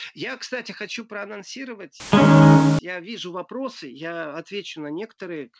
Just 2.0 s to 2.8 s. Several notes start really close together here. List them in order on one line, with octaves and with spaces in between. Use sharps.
G#3 C#4 D#3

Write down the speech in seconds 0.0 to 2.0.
Я, кстати, хочу проанонсировать.